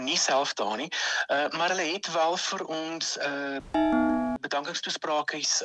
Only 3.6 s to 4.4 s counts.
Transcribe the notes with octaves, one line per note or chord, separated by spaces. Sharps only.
D#4 E5 G#5
B3
B3